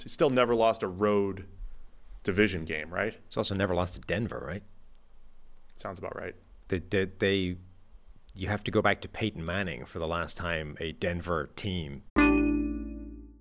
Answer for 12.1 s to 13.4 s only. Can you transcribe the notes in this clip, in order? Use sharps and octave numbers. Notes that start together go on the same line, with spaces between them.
A1 D4 D#7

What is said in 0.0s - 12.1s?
He still never lost a road division game, right? He's also never lost to Denver, right? Sounds about right. They, they, they, you have to go back to Peyton Manning for the last time a Denver team,